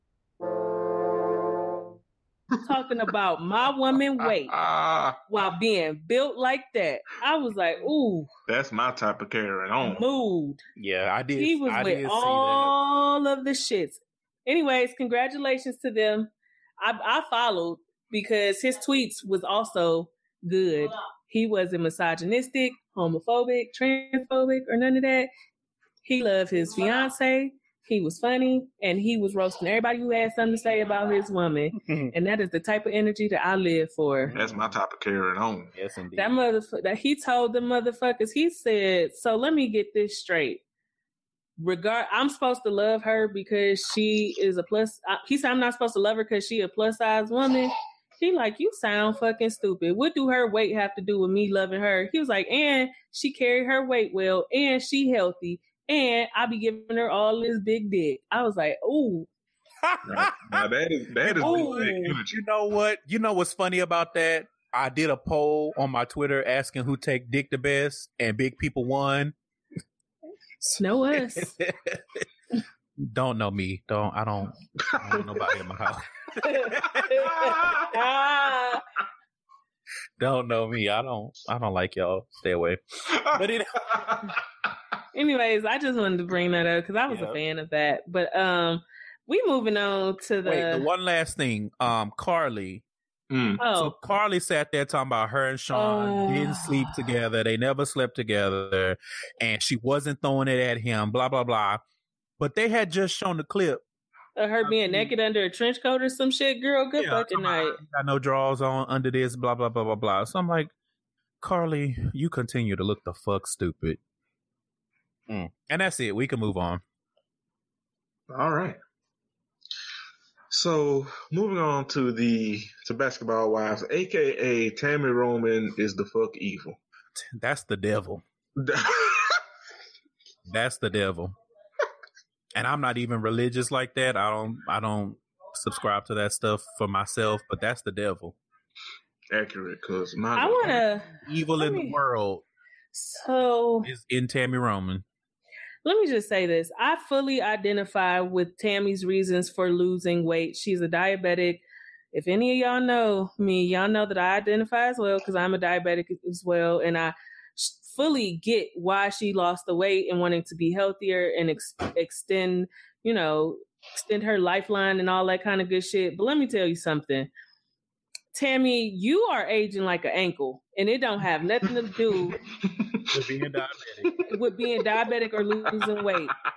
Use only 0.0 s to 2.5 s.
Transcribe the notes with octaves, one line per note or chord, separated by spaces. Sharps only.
A2 F3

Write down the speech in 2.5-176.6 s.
talking about my woman weight while being built like that. I was like, ooh. That's my type of carrying on. Mood. Yeah, I did. He was I with all of the shits. Anyways, congratulations to them. I, I followed because his tweets was also good. He wasn't misogynistic, homophobic, transphobic, or none of that. He loved his fiance. He was funny and he was roasting everybody who had something to say about his woman. and that is the type of energy that I live for. That's my type of carrying on. Yes, indeed. That motherfucker that he told the motherfuckers, he said, So let me get this straight. Regard I'm supposed to love her because she is a plus he said I'm not supposed to love her because she a plus size woman. He like, you sound fucking stupid. What do her weight have to do with me loving her? He was like, and she carried her weight well, and she healthy, and I be giving her all this big dick. I was like, ooh. now, now that is that is you know what? You know what's funny about that? I did a poll on my Twitter asking who take dick the best, and big people won. Know us. don't know me. Don't I don't, I don't know nobody in my house. don't know me. I don't I don't like y'all. Stay away. But it Anyways, I just wanted to bring that up because I was a fan of that. But um, we moving on to the Wait, the one last thing. Um, Karlie. Mm. Oh. So Karlie sat there talking about her and Sean oh. didn't sleep together. They never slept together, and she wasn't throwing it at him. Blah blah blah. But they had just shown the clip Or her being naked under a trench coat or some shit, girl. Good yeah, fucking night. Got no drawers on under this, blah blah blah blah blah. So I'm like, Karlie, you continue to look the fuck stupid. Mm. And that's it. We can move on. All right. So moving on to the to basketball wives, aka Tami Roman is the fuck evil. That's the devil. That's the devil. And I'm not even religious like that. I don't I don't subscribe to that stuff for myself, but that's the devil. Accurate, cause my I wanna evil in me, the world. So is in Tami Roman let me just say this. I fully identify with Tami's reasons for losing weight. She's a diabetic. If any of y'all know me, y'all know that I identify as well because I'm a diabetic as well. And I fully get why she lost the weight and wanting to be healthier and ex- extend, you know, extend her lifeline and all that kind of good shit. But let me tell you something. Tami, you are aging like an ankle, and it don't have nothing to do with being diabetic. With being diabetic or losing weight.